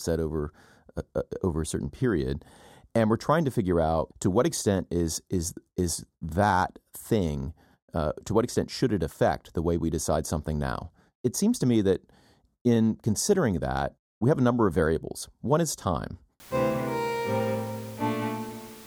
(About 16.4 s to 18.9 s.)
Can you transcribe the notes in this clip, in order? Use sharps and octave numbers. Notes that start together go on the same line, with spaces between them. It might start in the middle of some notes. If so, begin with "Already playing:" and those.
D2 C3 E3 G3 C5
A#4
A2 G3 C4
A#2 A3 D4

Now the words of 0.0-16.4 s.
have said over uh, uh, over a certain period, and we're trying to figure out to what extent is is is that thing. Uh, to what extent should it affect the way we decide something now? It seems to me that in considering that, we have a number of variables. One is time.